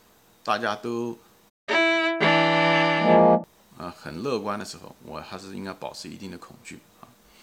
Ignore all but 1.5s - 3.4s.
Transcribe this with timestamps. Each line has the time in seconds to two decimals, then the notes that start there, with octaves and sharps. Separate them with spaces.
1.68 E4
2.20 E3 D4
3.00 F3 G#3 A#3